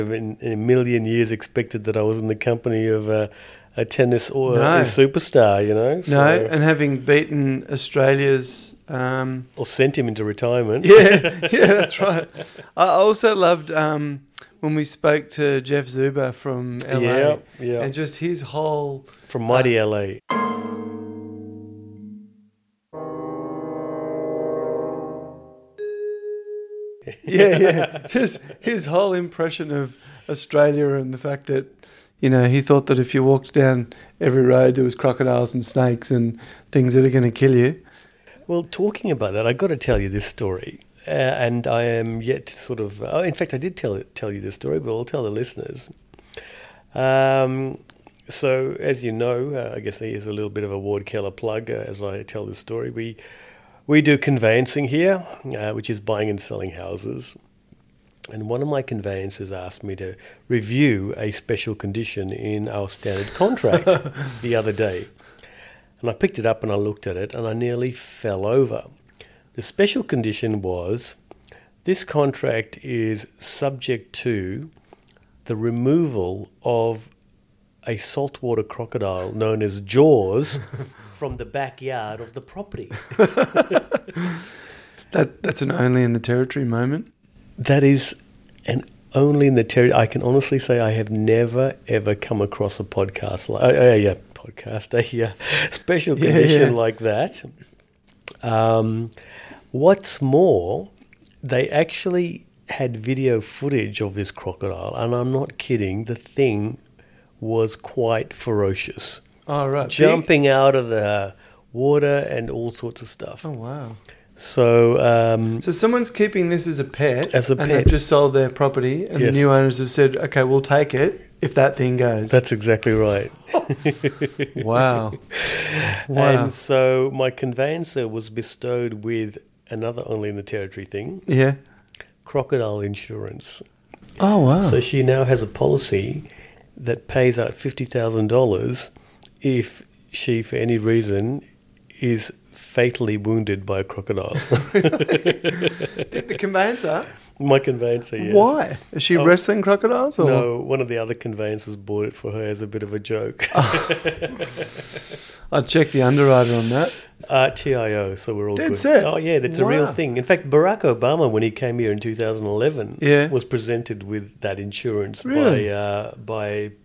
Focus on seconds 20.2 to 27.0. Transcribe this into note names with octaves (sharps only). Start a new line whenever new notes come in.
G#2 A3 A#3 C#5 C6
E2 C3 D#3
G#4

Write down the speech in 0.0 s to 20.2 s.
have in, in a million years expected that I was in the company of a, a tennis or No. a superstar. You know, No, and having beaten Australia's um, or sent him into retirement. yeah, yeah, that's right. I also loved um, when we spoke to Jeff Zuber from LA, yeah, yeah. and just his whole From Mighty LA.